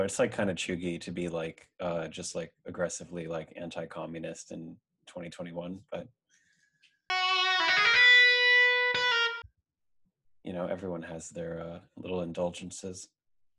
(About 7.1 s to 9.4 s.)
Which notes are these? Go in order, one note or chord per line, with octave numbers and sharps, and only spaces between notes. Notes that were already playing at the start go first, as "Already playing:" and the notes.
Already playing: F#4
E4
F#4
G#4
A#4
B4
B4
A#4